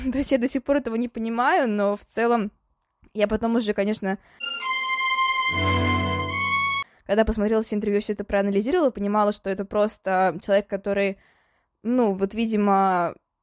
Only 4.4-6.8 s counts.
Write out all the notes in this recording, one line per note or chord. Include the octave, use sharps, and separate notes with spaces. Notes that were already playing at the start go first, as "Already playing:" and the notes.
Already playing: F6
C6
F#2 D3 F#3 B3 E4
C#6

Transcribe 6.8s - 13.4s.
когда посмотрела все интервью, все это проанализировала, понимала, что это просто человек, который, ну, вот, видимо,